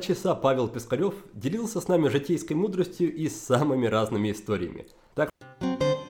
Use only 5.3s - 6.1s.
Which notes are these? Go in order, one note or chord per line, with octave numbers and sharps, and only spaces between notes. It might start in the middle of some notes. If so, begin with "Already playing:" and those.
C3
F#3 C4
D3 C5